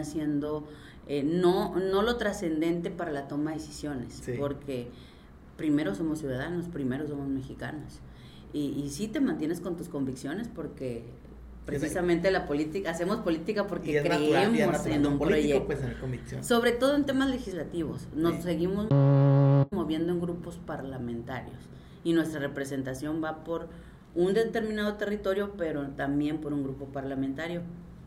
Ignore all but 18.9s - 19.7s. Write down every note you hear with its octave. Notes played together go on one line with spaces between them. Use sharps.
C#3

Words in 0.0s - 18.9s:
siendo eh, no, no lo trascendente para la toma de decisiones. Porque primero somos ciudadanos, primero somos mexicanos y, y sí te mantienes con tus convicciones porque precisamente la política, hacemos política porque creemos en un proyecto. Pues, Sobre todo en temas legislativos, nos seguimos